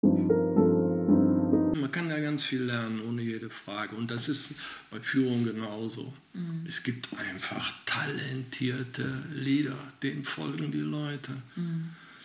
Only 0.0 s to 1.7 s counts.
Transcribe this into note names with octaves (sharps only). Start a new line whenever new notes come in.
G2 F3 C4 D#4
A#4
G2 F3 C4 D#4 A4
G2 F3 C4 D#4
D#4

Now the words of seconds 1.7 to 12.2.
Man kann da ganz viel lernen, ohne jede Frage. Und das ist bei Führung genauso. Mhm. Es gibt einfach talentierte Leader, denen folgen die Leute. Mhm.